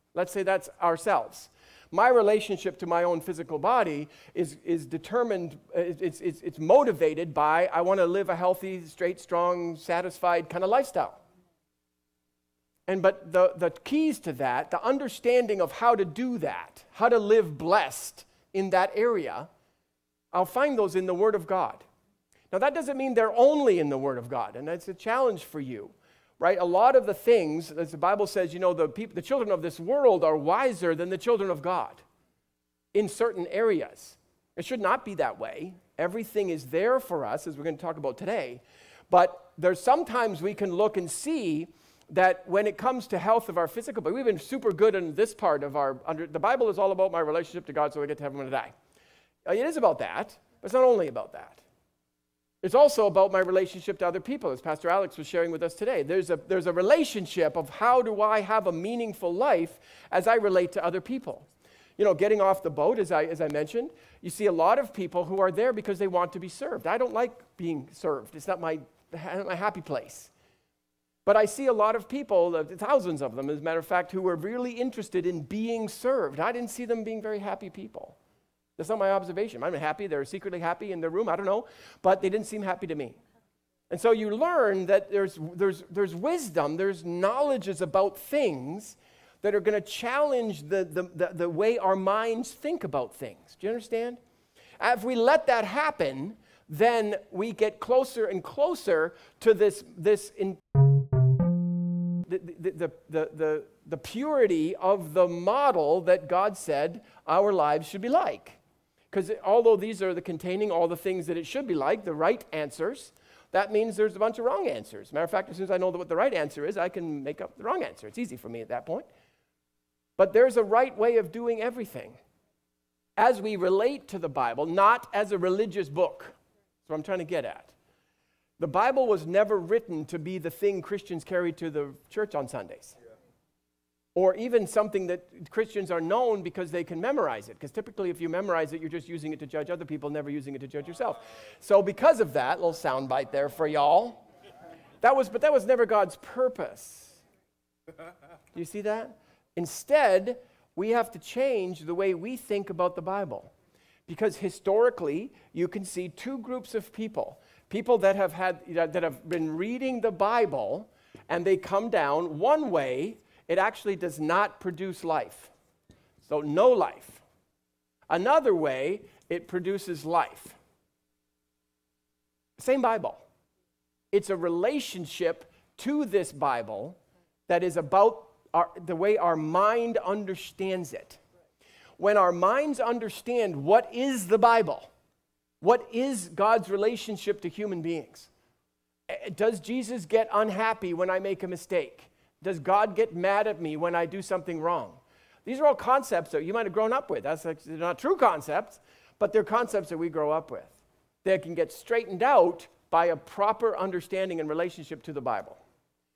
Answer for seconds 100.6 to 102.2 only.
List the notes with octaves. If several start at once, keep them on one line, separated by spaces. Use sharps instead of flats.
C#3
C3
F3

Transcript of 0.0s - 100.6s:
Let's say that's ourselves my relationship to my own physical body is, is determined, uh, it's, it's, it's motivated by I want to live a healthy, straight, strong, satisfied kind of lifestyle. And but the, the keys to that, the understanding of how to do that, how to live blessed in that area, I'll find those in the Word of God. Now, that doesn't mean they're only in the Word of God, and that's a challenge for you right? A lot of the things, as the Bible says, you know, the, people, the children of this world are wiser than the children of God in certain areas. It should not be that way. Everything is there for us, as we're going to talk about today. But there's sometimes we can look and see that when it comes to health of our physical, body, we've been super good in this part of our, under, the Bible is all about my relationship to God so I get to heaven when I die. Uh, it is about that, but it's not only about that. It's also about my relationship to other people, as Pastor Alex was sharing with us today. There's a, there's a relationship of how do I have a meaningful life as I relate to other people. You know, getting off the boat, as I, as I mentioned, you see a lot of people who are there because they want to be served. I don't like being served, it's not my, my happy place. But I see a lot of people, uh, thousands of them, as a matter of fact, who are really interested in being served. I didn't see them being very happy people. That's not my observation. I'm happy. They're secretly happy in their room. I don't know. But they didn't seem happy to me. And so you learn that there's, there's, there's wisdom, there's knowledges about things that are going to challenge the, the, the, the, way our minds think about things. Do you understand? If we let that happen, then we get closer and closer to this, this in,